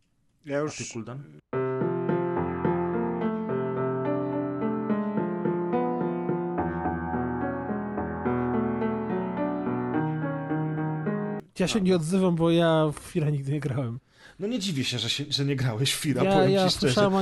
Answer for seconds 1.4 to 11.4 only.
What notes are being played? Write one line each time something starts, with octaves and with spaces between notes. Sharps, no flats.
C3
F3
F3
F2
F3
A#3
A3
C3
C3
D4
D4
A3
G#3
F3
F3
B3
F3
F3
E2
E2
B2
C#4
G#3
E2
B2
A3
A3
F#3
D4
B2
D#3
C#4
D#3
D#3
G#3